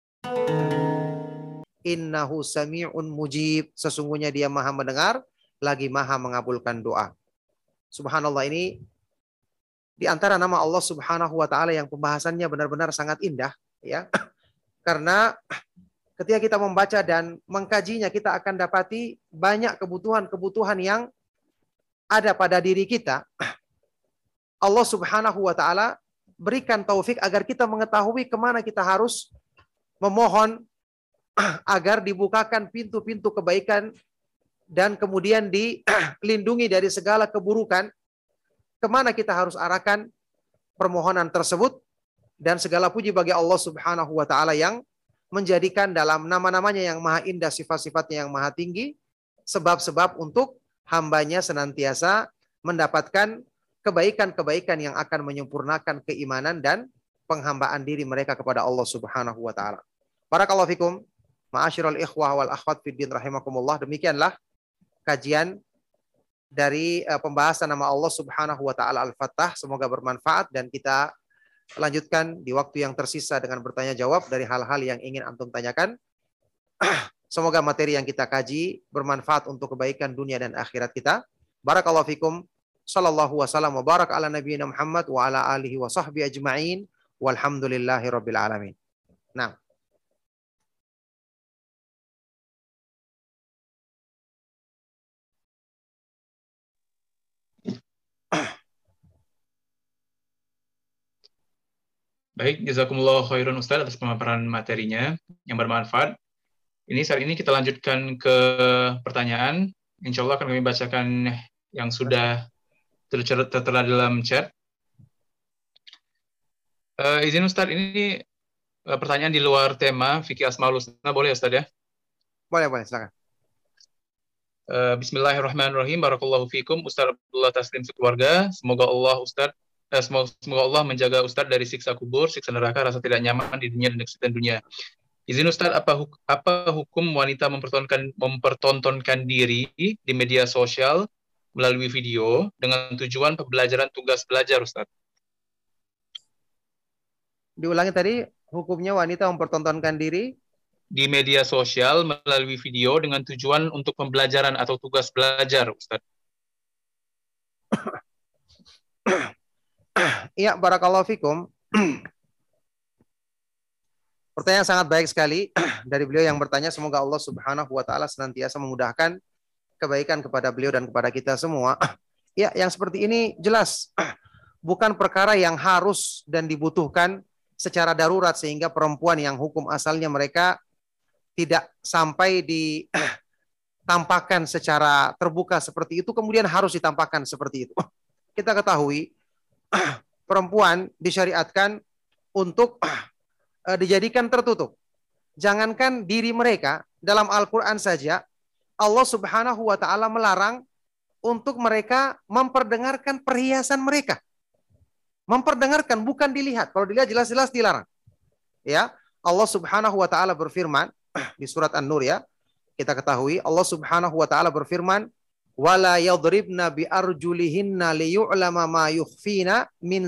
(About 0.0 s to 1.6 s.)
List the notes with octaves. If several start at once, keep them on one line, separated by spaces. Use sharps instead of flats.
B3
A3
D#3
C#3
D#3